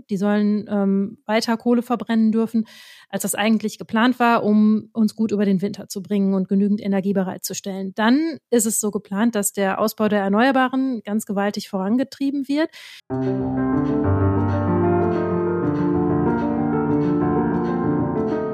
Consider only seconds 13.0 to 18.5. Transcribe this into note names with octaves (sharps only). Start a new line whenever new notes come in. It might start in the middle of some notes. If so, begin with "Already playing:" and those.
C3
G3
C2
C4
D3
A3
G2
G2
A#3
D4
F3
F4
A3
D#4
F3
A#4
D3
F3
D2
D2
A#3
D4
D#3
A4
D3
F3
D2
A#3
F3
C4
D3
D3
A3
D#4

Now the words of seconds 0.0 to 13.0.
Die sollen ähm, weiter Kohle verbrennen dürfen als das eigentlich geplant war, um uns gut über den Winter zu bringen und genügend Energie bereitzustellen. Dann ist es so geplant, dass der Ausbau der Erneuerbaren ganz gewaltig vorangetrieben wird.